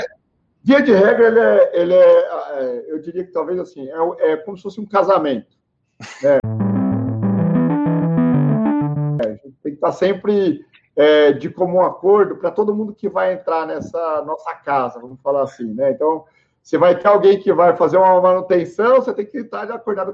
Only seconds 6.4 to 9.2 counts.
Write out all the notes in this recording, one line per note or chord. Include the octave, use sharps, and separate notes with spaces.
A2
G3
C4
A2
A2
G3
E3
B3
D4
E3
E3
B3
D3
A3
D4
D3
D3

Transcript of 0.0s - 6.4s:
Então, via de regra, ele é, ele é, eu diria que talvez assim, é, é como se fosse um casamento. Né?